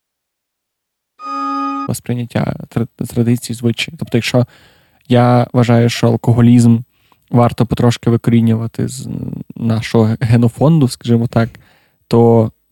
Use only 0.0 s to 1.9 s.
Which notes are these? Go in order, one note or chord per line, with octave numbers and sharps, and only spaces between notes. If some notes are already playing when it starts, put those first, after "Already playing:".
C#4 D#6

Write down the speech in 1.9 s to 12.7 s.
сприйняття традицій, звичаї. Тобто, якщо я вважаю, що алкоголізм варто потрошки викорінювати з нашого генофонду, скажімо так, то